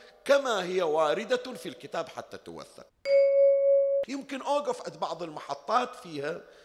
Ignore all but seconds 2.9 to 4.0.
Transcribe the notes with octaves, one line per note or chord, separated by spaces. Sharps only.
C#5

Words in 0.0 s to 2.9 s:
كما هي واردة في الكتاب حتى توثق.